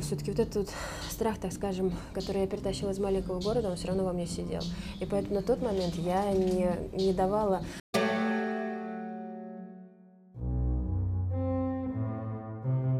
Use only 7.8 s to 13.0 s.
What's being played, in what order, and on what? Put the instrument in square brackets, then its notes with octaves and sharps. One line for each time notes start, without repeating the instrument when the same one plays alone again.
[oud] F#3 A3 G4
[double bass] B1
F#2
C4
A2
C3